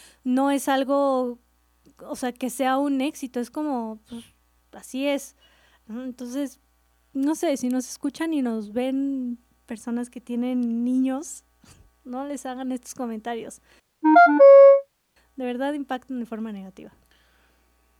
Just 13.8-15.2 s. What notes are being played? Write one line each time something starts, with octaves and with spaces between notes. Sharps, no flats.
D#4
F5
D4
C#5